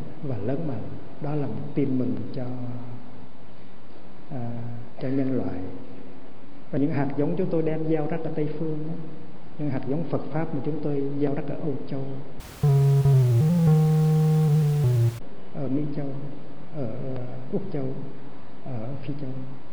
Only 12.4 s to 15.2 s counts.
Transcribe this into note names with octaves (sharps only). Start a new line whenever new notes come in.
D3
C#3
C#3
C3
B2
A#2
D#3
F3
E3
D#3
D3
D#3
D3
B2
A#2